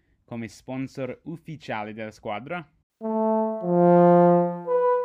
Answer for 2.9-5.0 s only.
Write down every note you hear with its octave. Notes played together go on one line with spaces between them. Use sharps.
A3
F3
B4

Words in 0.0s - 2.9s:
come sponsor ufficiale della squadra,